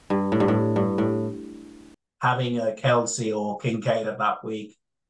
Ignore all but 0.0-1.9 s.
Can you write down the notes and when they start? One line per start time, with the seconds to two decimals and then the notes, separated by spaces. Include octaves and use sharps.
0.10 G2
0.32 A2
0.40 G2
0.48 A2
0.76 G2
0.98 A2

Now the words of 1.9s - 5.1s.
having a Kelce or Kincaid at that week